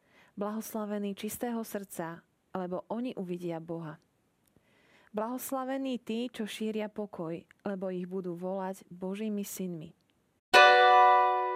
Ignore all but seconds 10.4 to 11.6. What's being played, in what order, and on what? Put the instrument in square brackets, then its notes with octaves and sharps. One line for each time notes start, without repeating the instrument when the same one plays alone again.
[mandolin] F#4 B4 D5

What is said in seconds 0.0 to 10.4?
Blahoslavení čistého srdca, lebo oni uvidia Boha. Blahoslavení tí, čo šíria pokoj, lebo ich budú volať Božími synmi.